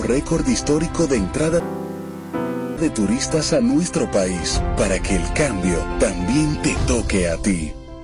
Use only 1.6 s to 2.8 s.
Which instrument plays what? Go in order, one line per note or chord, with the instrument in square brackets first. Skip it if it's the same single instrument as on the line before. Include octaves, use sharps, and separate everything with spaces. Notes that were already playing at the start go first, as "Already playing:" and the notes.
Already playing: [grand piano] F#2 E3 G3 C4 F#4
C3 F#3 B3 E4